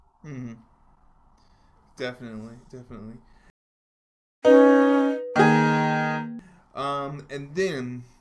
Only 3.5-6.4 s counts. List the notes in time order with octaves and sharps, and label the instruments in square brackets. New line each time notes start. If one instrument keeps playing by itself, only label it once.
[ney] C#4 [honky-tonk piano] D#4 [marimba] B4
[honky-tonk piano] D#3 G#4 [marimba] A#3 [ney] A#5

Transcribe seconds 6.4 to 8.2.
Um, and then